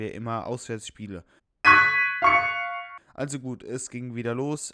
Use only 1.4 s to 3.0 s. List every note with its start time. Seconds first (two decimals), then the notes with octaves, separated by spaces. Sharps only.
1.65 C#6 F#6 G#6 B6 D#7
2.22 F5 C#6 C#7